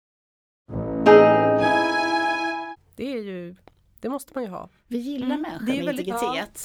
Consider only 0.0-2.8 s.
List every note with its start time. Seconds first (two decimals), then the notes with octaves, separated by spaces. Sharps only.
0.69 A1
1.06 C4 D#4 G#4
1.59 E4 G#5